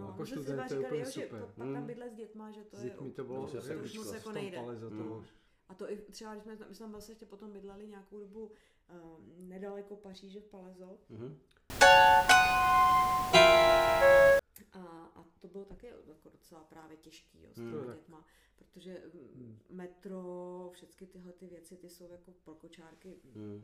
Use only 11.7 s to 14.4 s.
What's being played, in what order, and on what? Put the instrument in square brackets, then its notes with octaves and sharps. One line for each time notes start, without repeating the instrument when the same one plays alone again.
[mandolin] C#5 F#5 A5
[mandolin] F#5 D#6 [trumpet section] C6
[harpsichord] E4 F4 G5 [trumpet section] A#4 E5 G#5
[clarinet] C#5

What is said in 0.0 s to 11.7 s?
No, jako student to je říkali, úplně jo, že super. pak, tam Mm. bydlet s dětma, že to S je... dětmi to bylo, To už je že moc už jako jako nejde. Palaiso to Mm. A to i třeba, když jsme, my jsme tam vlastně ještě potom bydleli nějakou dobu uh, nedaleko Paříže v Palezo Mhm.